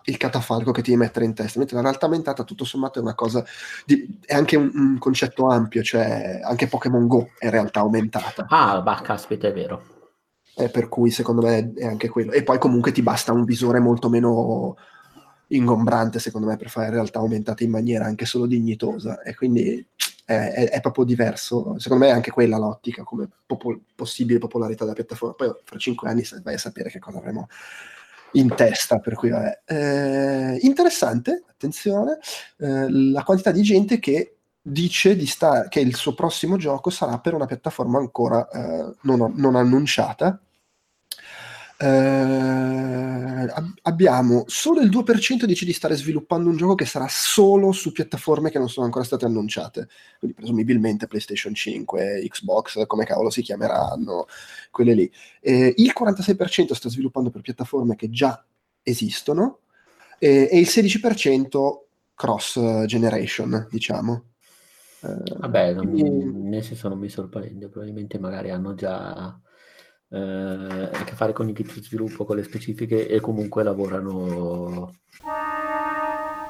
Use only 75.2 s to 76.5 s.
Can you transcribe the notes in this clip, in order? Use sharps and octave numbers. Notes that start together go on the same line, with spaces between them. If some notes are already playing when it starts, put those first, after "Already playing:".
D4 D#4 A5 A#5